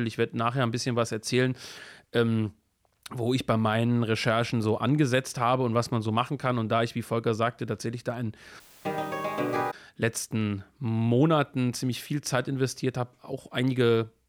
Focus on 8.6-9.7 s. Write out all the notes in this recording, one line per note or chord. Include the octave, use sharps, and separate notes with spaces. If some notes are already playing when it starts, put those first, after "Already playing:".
D#3 G3
D#4
C#5
G#3
B2 D3
G4 G#4 A#4 B4